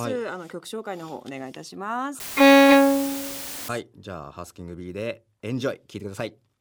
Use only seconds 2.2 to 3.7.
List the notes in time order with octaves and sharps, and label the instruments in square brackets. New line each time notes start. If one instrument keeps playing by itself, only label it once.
[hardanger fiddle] C#4